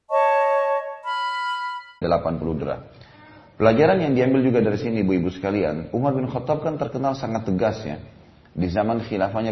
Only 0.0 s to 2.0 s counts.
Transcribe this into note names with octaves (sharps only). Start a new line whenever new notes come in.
C#5 D#5 A5 C#6
B5 F6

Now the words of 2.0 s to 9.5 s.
80 derah. Pelajaran yang diambil juga dari sini ibu-ibu sekalian, Umar bin Khattab kan terkenal sangat tegas ya. Di zaman khilafahnya